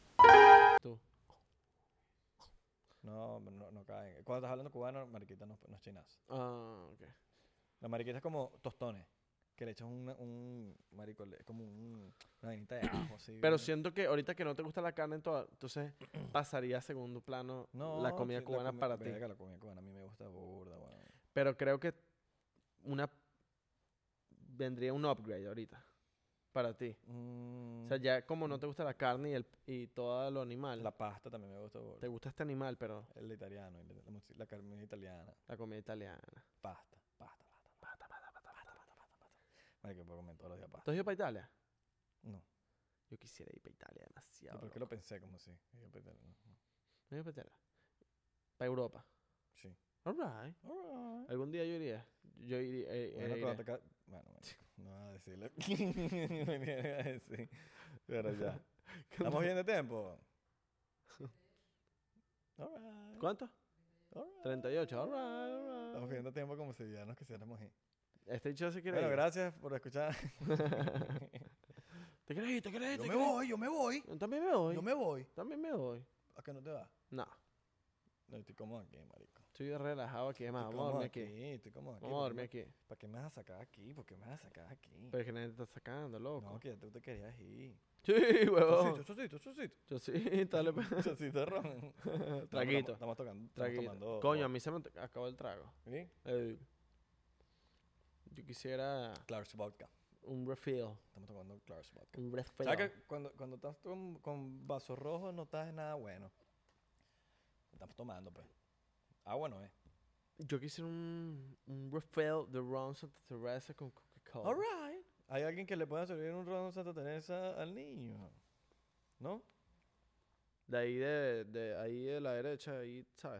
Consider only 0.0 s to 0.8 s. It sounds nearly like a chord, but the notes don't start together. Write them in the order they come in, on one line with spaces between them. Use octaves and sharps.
B5 A#4 G5 G#4